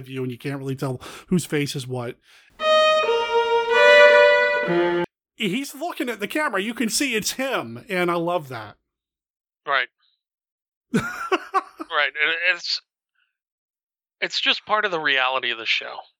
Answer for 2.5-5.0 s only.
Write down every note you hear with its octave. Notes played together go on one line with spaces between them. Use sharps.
D#5
A#4
B4 D5
B4
F3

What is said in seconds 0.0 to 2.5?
view, and you can't really tell whose face is what.